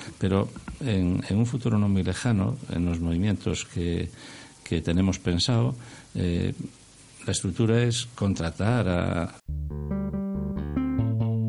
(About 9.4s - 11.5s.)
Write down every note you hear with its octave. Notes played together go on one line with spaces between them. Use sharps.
D2
D2
G3
G3
D2
D2
C4
A2
A2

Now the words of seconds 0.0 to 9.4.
Pero en, un futuro no muy lejano, en los movimientos que, que tenemos pensado, eh, la estructura es contratar a,